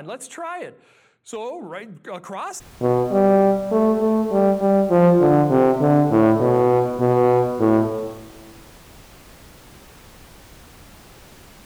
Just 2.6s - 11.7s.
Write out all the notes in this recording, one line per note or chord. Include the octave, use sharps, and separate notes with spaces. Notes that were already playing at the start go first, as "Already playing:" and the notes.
B2
G3
A3
A3
G3
G3
F3
D3
C3
D3
A2
B2
B2
A2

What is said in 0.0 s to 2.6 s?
let's try it. So, right across